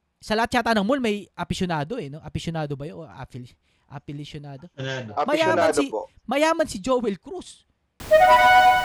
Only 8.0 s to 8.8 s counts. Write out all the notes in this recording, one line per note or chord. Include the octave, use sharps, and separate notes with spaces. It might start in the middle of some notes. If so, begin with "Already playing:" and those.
D#5
F#5
B5
F#5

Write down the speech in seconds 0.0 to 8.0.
sa lahat yata ng mall may aficionado eh. No? Aficionado ba yun? O affili, affiliationado? Ano? Mayaman Aficionado si- po. Mayaman si Joel Cruz.